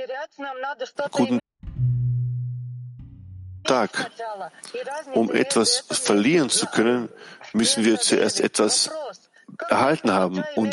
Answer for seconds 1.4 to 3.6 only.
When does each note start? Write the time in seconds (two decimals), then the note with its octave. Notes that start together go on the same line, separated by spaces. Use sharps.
1.63 F3 F4
1.76 B2
2.99 F#2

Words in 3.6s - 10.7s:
Tag. Um etwas verlieren zu können, müssen wir zuerst etwas erhalten haben. Und